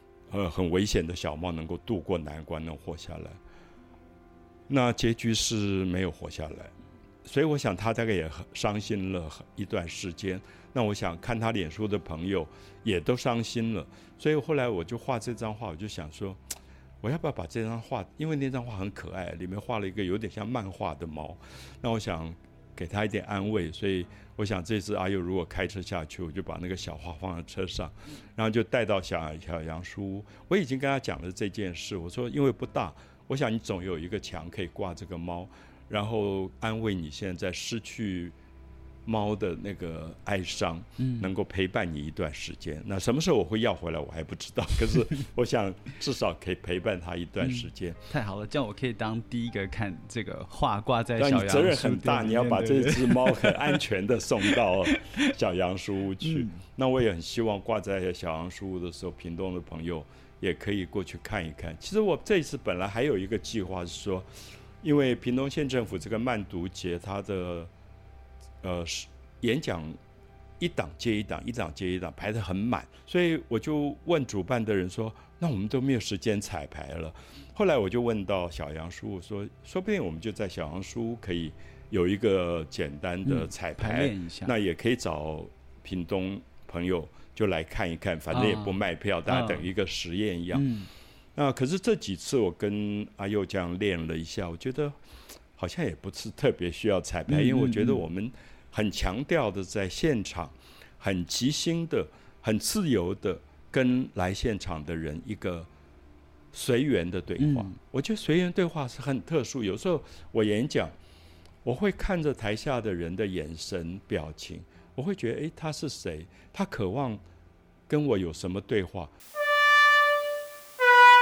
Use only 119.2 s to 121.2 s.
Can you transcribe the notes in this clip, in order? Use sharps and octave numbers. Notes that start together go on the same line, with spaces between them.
D5
B4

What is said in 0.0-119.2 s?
呃很危险的小猫能够渡过难关，能活下来。那结局是没有活下来，所以我想他大概也很伤心了一段时间。那我想看他脸书的朋友也都伤心了，所以后来我就画这张画，我就想说，我要不要把这张画，因为那张画很可爱，里面画了一个有点像漫画的猫，那我想给他一点安慰，所以我想这次阿佑如果开车下去，我就把那个小画放在车上，然后就带到小小杨书屋。我已经跟他讲了这件事，我说因为不大。我想你总有一个墙可以挂这个猫，然后安慰你现在失去猫的那个哀伤，嗯，能够陪伴你一段时间。那什么时候我会要回来，我还不知道。可是我想至少可以陪伴他一段时间。太好了，这样我可以当第一个看这个画挂在小杨 责任很大，你要把这只猫很安全的送到小杨书屋去。那我也很希望挂在小杨书屋的时候，屏东的朋友。也可以过去看一看。其实我这一次本来还有一个计划是说，因为屏东县政府这个慢读节，它的呃演讲一档接一档，一档接一档排得很满，所以我就问主办的人说：“那我们都没有时间彩排了。”后来我就问到小杨叔说：“说不定我们就在小杨叔可以有一个简单的彩排，那也可以找屏东朋友。”就来看一看，反正也不卖票，大家等一个实验一样。那可是这几次我跟阿佑这样练了一下，我觉得好像也不是特别需要彩排，因为我觉得我们很强调的在现场，很即兴的、很自由的跟来现场的人一个随缘的对话。我觉得随缘对话是很特殊。有时候我演讲，我会看着台下的人的眼神、表情。我会觉得，诶，他是谁？他渴望跟我有什么对话？